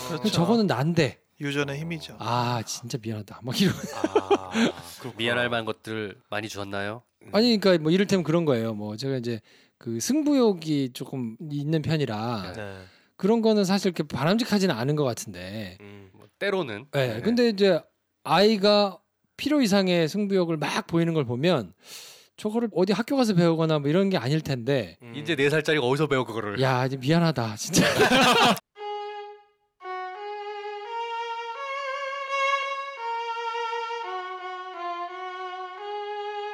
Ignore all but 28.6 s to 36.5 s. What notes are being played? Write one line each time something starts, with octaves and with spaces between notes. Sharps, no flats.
G#4
F#4
G#4
A#4
C#5
C#5
C#5
A#4
F#4
F#4
F4
F#4
G#4